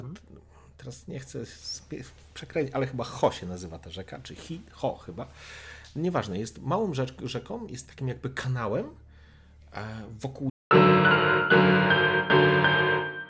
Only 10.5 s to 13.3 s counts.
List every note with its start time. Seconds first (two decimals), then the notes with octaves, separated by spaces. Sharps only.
10.71 G#1 F#2 D3 F#3 E6
11.05 F#6
11.11 F6
11.50 G#1 F#2 D3 F#3 F#6
11.90 G6
12.30 G#1 F#2 D3 F#3 G6
12.64 G6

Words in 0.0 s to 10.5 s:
mm. teraz nie chcę przekręcić, ale chyba Ho się nazywa ta rzeka, czy Hi, Ho chyba. Nieważne, jest małą rzeką, jest takim jakby kanałem, a wokół